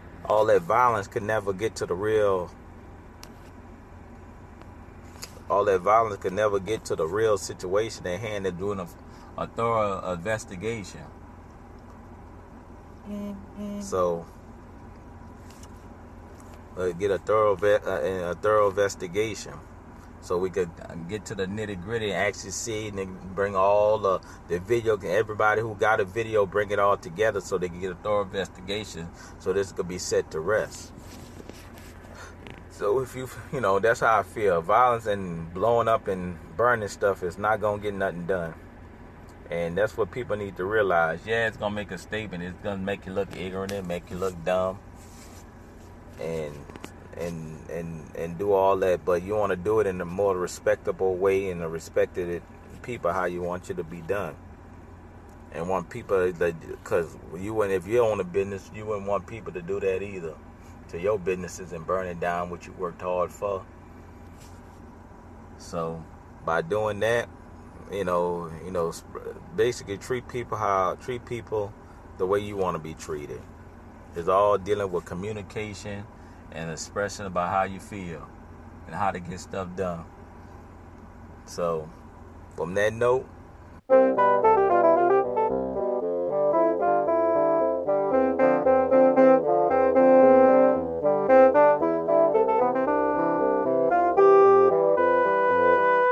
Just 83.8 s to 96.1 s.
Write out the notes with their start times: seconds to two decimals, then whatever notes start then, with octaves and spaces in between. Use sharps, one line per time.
83.90 C2 C4
84.17 B2 G3 B4
84.43 C2 A4
84.56 G4
84.70 B2 G3 F4
84.82 E4
84.96 C2 F4
85.09 G4
85.22 B2 G3
85.35 A4
85.49 C2
85.75 B2 G3
86.01 F2
86.27 D3 G3
86.53 F2 E4
86.80 D3 G3 F4
87.06 F2 E4
87.33 D3 G3
87.59 F2
87.85 D3 G3
88.11 E2 C4
88.38 D3 F3 C4
88.64 E2 C4
88.90 D3 F3 C4
89.17 E2 C4
89.43 D3 F3
89.69 E2 C4
89.96 D3 F3 C4
90.22 E2
90.48 D3 G3
90.75 E2
91.02 D3 G3
91.27 E2 C4
91.53 D3 G3 D4
91.80 E2 E4
92.06 D3 G3 E4
92.33 C2 A4
92.46 A4
92.59 C3 E3 B3
92.72 C4
92.85 C2 D4
93.12 C3 E3
93.39 C2
93.64 C3 E3
93.90 C2 F4
94.17 C3 E3 G4
94.43 F2
94.70 E3 G3
94.96 F2 B4
95.22 E3 G3
95.49 F2
95.75 E3 G3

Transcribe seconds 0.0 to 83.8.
all that violence could never get to the real all that violence could never get to the real situation at hand. They're doing a, a thorough investigation. So uh, get a thorough ve- uh, a thorough investigation so we could get to the nitty gritty and actually see and bring all the, the video everybody who got a video bring it all together so they can get a thorough investigation so this could be set to rest so if you you know that's how i feel. Violence and blowing up and burning stuff is not gonna get nothing done. And that's what people need to realize. Yeah it's gonna make a statement. It's gonna make you look ignorant make you look dumb and and and and do all that, but you want to do it in a more respectable way and a respected people how you want you to be done. And want people that because you if you own a business, you wouldn't want people to do that either to your businesses and burning down what you worked hard for. So by doing that, you know, you know, basically treat people how treat people the way you want to be treated. It's all dealing with communication and expression about how you feel and how to get stuff done. So, from that note,